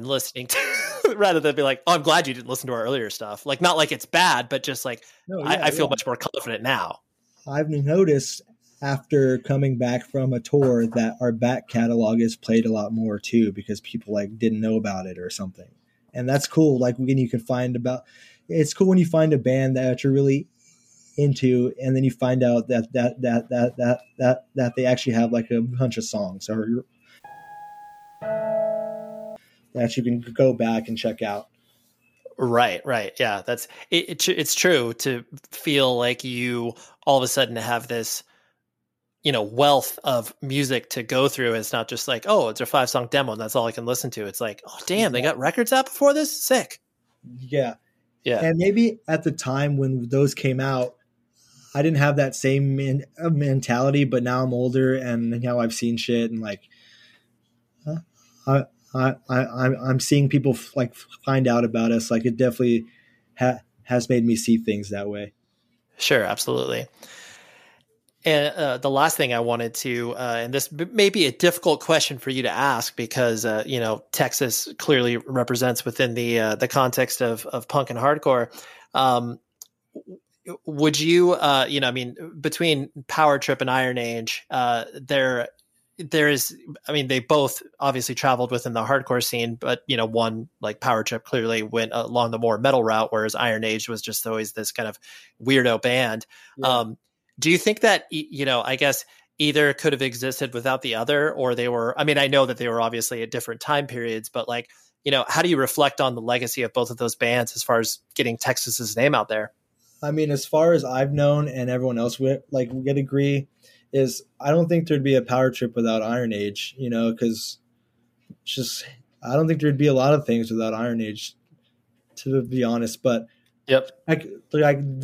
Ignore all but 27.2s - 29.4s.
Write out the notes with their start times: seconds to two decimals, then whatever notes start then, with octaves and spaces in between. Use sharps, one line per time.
27.24 G#5
28.21 A3 D#5 E5 G#5 F#6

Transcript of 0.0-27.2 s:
and listening to rather than be like, oh, I'm glad you didn't listen to our earlier stuff. Like not like it's bad, but just like no, yeah, I, I, feel much more confident now. I've noticed after coming back from a tour that our back catalog is played a lot more too because people like didn't know about it or something. And that's cool. Like when you can find about it's cool when you find a band that you're really into and then you find out that that that that that that that they actually have like a bunch of songs or